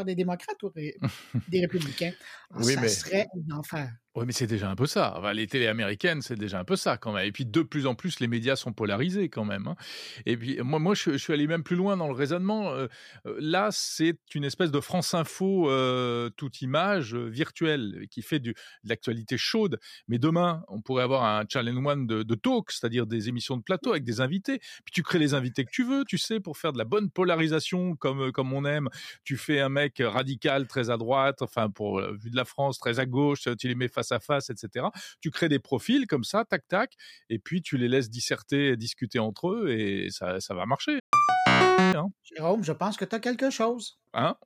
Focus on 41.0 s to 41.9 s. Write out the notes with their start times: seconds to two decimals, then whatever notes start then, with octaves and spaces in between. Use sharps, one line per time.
41.13 D6
41.29 F#5
41.46 B1
41.61 F#4
41.78 F#3